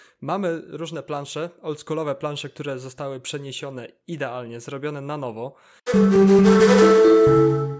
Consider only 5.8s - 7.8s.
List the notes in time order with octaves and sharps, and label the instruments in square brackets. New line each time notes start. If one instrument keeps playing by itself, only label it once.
[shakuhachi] B4
[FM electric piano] G3 [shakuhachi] A4
[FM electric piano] G3 [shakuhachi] G4
[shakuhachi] G4
[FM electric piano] G3
[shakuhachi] A4
[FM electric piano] G3 [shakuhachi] A4
[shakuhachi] B4
A4
[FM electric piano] E4
E4
C#3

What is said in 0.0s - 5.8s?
Mamy różne plansze, oldschoolowe plansze, które zostały przeniesione idealnie, zrobione na nowo.